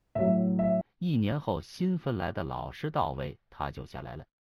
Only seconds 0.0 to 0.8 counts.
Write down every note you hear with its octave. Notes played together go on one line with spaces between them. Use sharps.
A2 F#3 E5
E5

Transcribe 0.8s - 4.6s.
一年后新分来的老师到位，他就下来了。